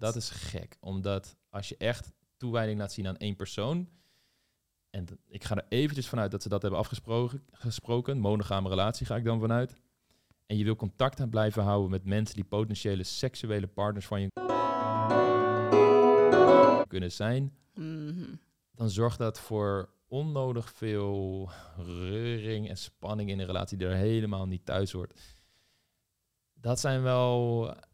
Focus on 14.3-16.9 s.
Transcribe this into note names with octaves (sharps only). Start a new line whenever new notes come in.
F#4
B3 C#4 E4
B3
A2
A2
E3 D4 F#4
A2
A2
A2
B3 E4 G#4
B3
B3
E3
E3 D4 F#4
G#3 C#4 E4
E3 D4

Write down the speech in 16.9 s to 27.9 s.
kunnen zijn, Mhm. dan zorgt dat voor onnodig veel reuring en spanning in een relatie die er helemaal niet thuis hoort. Dat zijn wel